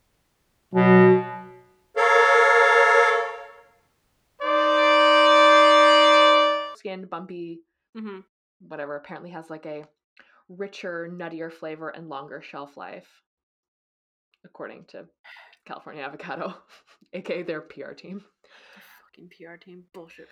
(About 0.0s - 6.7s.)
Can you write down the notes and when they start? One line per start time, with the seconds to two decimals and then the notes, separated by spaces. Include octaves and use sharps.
0.74 B2 F#3
1.97 A4 A#4 C#5 F5
4.41 D#4 C5 D5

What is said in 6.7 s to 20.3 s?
skinned, bumpy, hmm whatever, apparently has like a richer, nuttier flavor and longer shelf life, according to California Avocado, aka their PR team. Fucking PR team bullshit